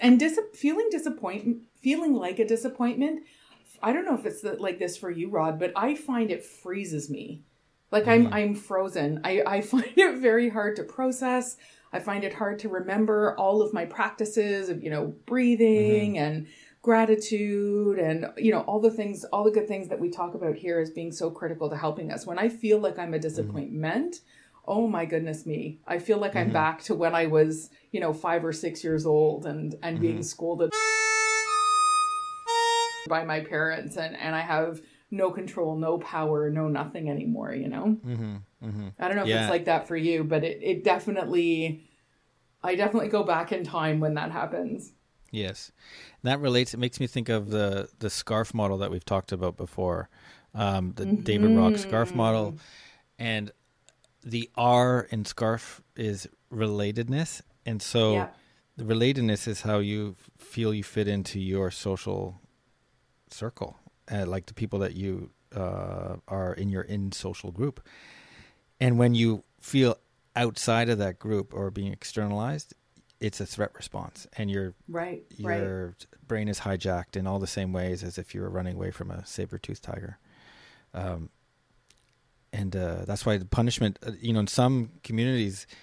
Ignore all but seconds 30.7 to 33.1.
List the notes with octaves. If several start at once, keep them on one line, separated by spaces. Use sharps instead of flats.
A4
D#6
A#4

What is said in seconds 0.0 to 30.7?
and dis- feeling disappointment feeling like a disappointment i don't know if it's the, like this for you rod but i find it freezes me like i'm mm-hmm. i'm frozen i i find it very hard to process i find it hard to remember all of my practices of you know breathing mm-hmm. and gratitude and you know all the things all the good things that we talk about here as being so critical to helping us when i feel like i'm a mm-hmm. disappointment mm-hmm oh my goodness me i feel like i'm mm-hmm. back to when i was you know five or six years old and and mm-hmm. being scolded